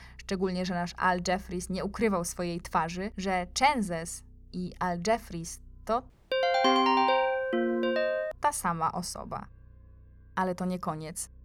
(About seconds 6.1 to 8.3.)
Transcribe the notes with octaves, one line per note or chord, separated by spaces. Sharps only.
C5
F5
G5
C4 G4 C6
C6
A#5
G5
C5
A#3 F4
C5
D#5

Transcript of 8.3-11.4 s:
ta sama osoba. Ale to nie koniec.